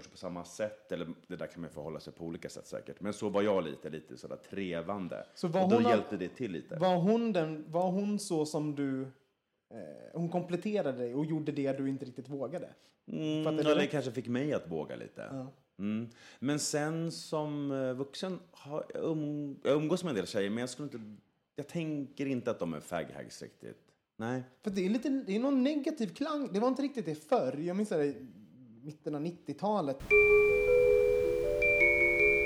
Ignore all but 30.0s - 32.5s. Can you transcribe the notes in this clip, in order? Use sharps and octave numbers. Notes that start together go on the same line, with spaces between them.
G#4 D7
G#4
B4
B4
G#4
G#4
F4
D5
D5 D7
F4 C#7
F4 C#7
G#4 D7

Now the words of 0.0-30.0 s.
sig på samma sätt. Eller det där kan man förhålla sig på olika sätt säkert. Men så var jag lite, lite sådär trevande. Så var och då hon- hjälpte det till lite. Var hon, den, var hon så som du... Eh, hon kompletterade dig och gjorde det du inte riktigt vågade? Mm, Fattar eller det? kanske fick mig att våga lite. Mm. Men sen som eh, vuxen, har jag, um, jag umgås med en del tjejer, men jag skulle inte, jag tänker inte att de är faghags riktigt. Nej. För det är, lite, det är någon negativ klang. Det var inte riktigt det förr. Jag minns det i mitten av 90-talet.